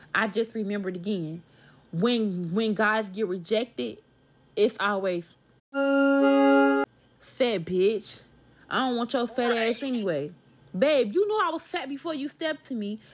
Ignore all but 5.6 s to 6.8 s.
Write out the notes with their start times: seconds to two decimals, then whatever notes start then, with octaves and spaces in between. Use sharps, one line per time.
5.74 C#4 F6
6.22 G#4 F6
6.69 G#4